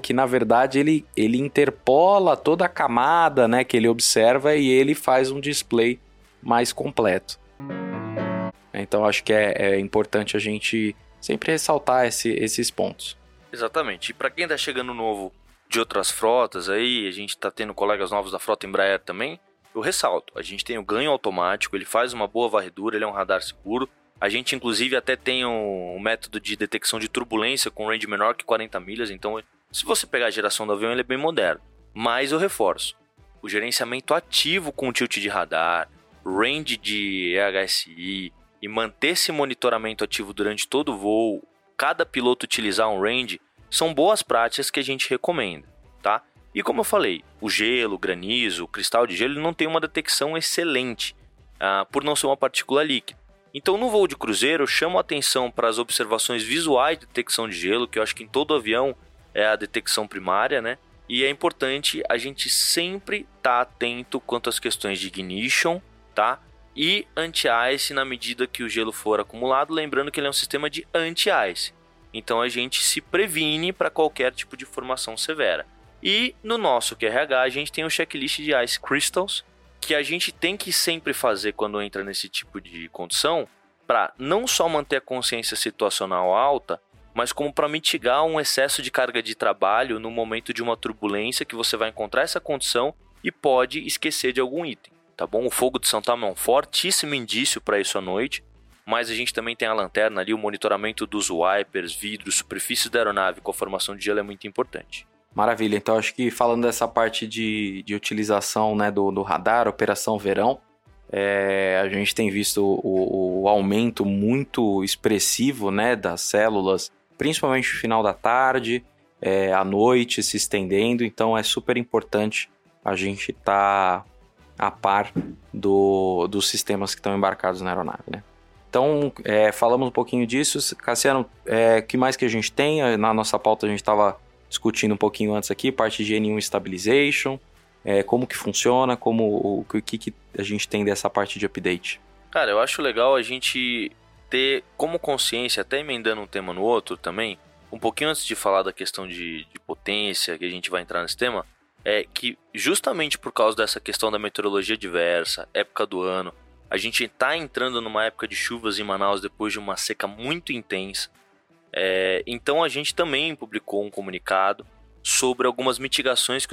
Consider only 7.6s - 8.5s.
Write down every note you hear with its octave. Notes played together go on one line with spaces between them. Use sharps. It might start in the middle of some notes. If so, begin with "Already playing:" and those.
Already playing: C#3
F#3 A#3
A2
F#3 A3 C#4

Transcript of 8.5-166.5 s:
Então acho que é, é importante a gente sempre ressaltar esse, esses pontos. Exatamente. E para quem está chegando novo de outras frotas aí, a gente está tendo colegas novos da frota Embraer também, eu ressalto, a gente tem o ganho automático, ele faz uma boa varredura, ele é um radar seguro. A gente, inclusive, até tem um método de detecção de turbulência com range menor que 40 milhas, então, se você pegar a geração do avião, ele é bem moderno. Mas eu reforço, o gerenciamento ativo com tilt de radar, range de EHSI e manter esse monitoramento ativo durante todo o voo, cada piloto utilizar um range, são boas práticas que a gente recomenda? E como eu falei, o gelo, o granizo, o cristal de gelo não tem uma detecção excelente, uh, por não ser uma partícula líquida. Então, no voo de cruzeiro, eu chamo a atenção para as observações visuais de detecção de gelo, que eu acho que em todo avião é a detecção primária, né? E é importante a gente sempre estar tá atento quanto às questões de ignition, tá? E anti-ice na medida que o gelo for acumulado, lembrando que ele é um sistema de anti-ice. Então a gente se previne para qualquer tipo de formação severa. E no nosso QRH a gente tem o checklist de Ice Crystals, que a gente tem que sempre fazer quando entra nesse tipo de condição, para não só manter a consciência situacional alta, mas como para mitigar um excesso de carga de trabalho no momento de uma turbulência que você vai encontrar essa condição e pode esquecer de algum item, tá bom? O fogo de Santa é um fortíssimo indício para isso à noite, mas a gente também tem a lanterna ali, o monitoramento dos wipers, vidros, superfícies da aeronave com a formação de gelo é muito importante. Maravilha, então acho que falando dessa parte de, de utilização né, do, do radar, operação verão, é, a gente tem visto o, o, aumento muito expressivo né, das células principalmente no final da tarde, é, à noite, se estendendo. Então é super importante a gente estar tá a par do, dos sistemas que estão embarcados na aeronave, né? Então, é, falamos um pouquinho disso. Cassiano, o é, que mais que a gente tem? Na nossa pauta a gente estava discutindo um pouquinho antes aqui, parte de N1 Stabilization, é, como que funciona, como o, o que, que a gente tem dessa parte de update. Cara, eu acho legal a gente ter como consciência, até emendando um tema no outro também, um pouquinho antes de falar da questão de, de potência, que a gente vai entrar nesse tema, é que justamente por causa dessa questão da meteorologia diversa, época do ano, a gente está entrando numa época de chuvas em Manaus depois de uma seca muito intensa. É, então a gente também publicou um comunicado sobre algumas mitigações que